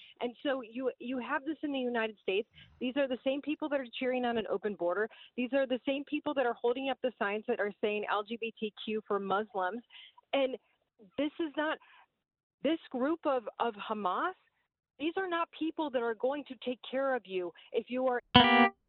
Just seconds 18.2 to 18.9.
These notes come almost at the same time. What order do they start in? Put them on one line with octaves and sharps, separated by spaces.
B3 A#3 G4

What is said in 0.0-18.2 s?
And so you you have this in the United States. These are the same people that are cheering on an open border. These are the same people that are holding up the signs that are saying LGBTQ for Muslims. And this is not this group of, of Hamas, these are not people that are going to take care of you if you are